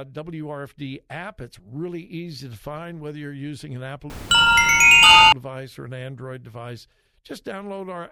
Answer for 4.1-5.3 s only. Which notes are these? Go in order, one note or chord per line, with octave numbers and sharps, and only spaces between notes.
A#5 F6 F#7
C7
C#7
D#7
F7
A5 D#6 F#6 F#7